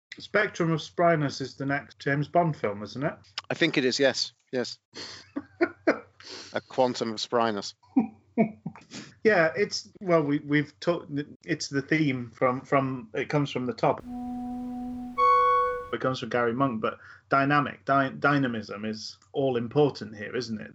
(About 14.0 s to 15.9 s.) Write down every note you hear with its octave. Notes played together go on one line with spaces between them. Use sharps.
B3
B4 C#6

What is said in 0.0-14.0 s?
Spectrum of Spryness is the next James Bond film, isn't it? I think it is. Yes. Yes. a quantum of spryness. yeah, it's well, we we've talked. It's the theme from from it comes from the top.